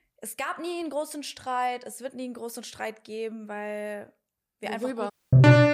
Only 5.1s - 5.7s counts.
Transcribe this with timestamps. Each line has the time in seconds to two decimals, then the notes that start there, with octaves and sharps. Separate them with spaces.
5.32 C3
5.43 B2 D4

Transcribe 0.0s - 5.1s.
es gab nie einen großen Streit. Es wird nie einen großen Streit geben, weil wir einfach Worüber?